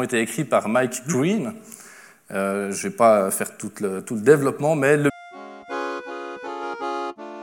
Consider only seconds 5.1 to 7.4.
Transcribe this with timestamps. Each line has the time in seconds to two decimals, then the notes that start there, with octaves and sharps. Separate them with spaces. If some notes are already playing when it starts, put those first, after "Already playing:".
Already playing: F5
5.32 G#3 C#4 F#4
5.69 C#4 F4 G#4 B4
6.06 C#4 F4 G#4
6.43 C#4 F4 G#4 A4
6.62 A#4
6.80 C#4 F4 G#4
7.17 A3 D4 F4